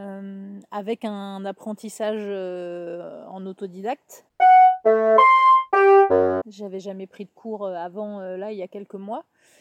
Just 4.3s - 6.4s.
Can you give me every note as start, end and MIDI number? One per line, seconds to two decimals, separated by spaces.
4.41 4.67 78
4.85 5.15 57
5.17 5.54 84
5.73 6.01 67
6.09 6.40 42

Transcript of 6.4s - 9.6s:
J'avais jamais pris de cours avant là il y a quelques mois.